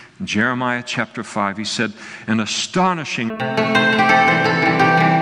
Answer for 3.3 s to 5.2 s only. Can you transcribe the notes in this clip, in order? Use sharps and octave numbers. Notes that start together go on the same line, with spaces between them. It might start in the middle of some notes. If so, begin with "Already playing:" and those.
Already playing: A3
C3
A3
C3 C5
A3
G4
C3 A4
E3 G3 C5
C3 A4
E3 G3
C3 G4
E3 G3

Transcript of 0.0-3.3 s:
In Jeremiah chapter 5, he said, An astonishing